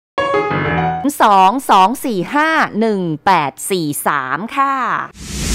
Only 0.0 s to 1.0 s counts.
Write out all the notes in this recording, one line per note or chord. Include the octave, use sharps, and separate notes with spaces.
C#5
G#4
G1
E1
F#5